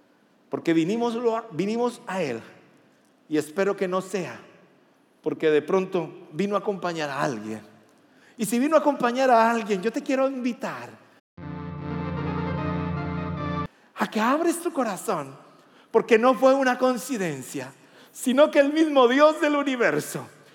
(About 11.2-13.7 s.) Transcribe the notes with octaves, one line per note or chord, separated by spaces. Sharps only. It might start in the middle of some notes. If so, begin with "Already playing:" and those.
F2 D3
F2 D3
A#3
C4
F2 D3 A#4
G#4
A#4
C5
F2 D3 D#5
F2 D3 F5
D#5
F2 D3 D5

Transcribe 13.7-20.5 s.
a que abres tu corazón, porque no fue una coincidencia, sino que el mismo Dios del universo